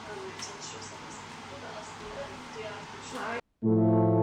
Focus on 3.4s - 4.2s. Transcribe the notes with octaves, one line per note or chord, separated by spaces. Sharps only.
A2 F3 A3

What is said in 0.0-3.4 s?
kalmaya çalışıyorsanız, bu da aslında ihtiyar